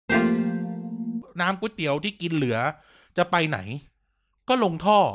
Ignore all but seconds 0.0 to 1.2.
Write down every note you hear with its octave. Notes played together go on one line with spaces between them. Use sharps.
F3 A3 A#3 F4 G4 C5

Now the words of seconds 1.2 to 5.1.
น้ำก๋วยเตี๋ยวที่กินเหลือจะไปไหนก็ลงท่อ